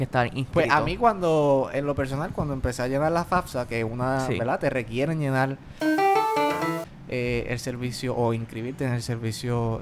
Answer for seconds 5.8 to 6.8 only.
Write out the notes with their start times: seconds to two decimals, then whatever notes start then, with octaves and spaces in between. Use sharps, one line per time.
5.81 D#4
5.98 G4
6.15 A4
6.36 D4
6.50 F2
6.62 E3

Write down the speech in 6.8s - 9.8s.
eh, el servicio o inscribirte en el servicio